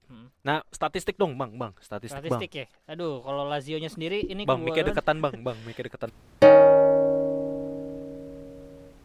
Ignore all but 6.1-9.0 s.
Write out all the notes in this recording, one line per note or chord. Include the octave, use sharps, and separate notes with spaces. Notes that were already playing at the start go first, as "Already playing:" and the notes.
D#3 C#4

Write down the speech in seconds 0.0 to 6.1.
Hmm. Nah, statistik dong, Bang, Bang. Statistik, Statistik ya. Aduh, kalau Lazio-nya sendiri ini Bang. Bang, mikir deketan, Bang. Bang, mikir deketan.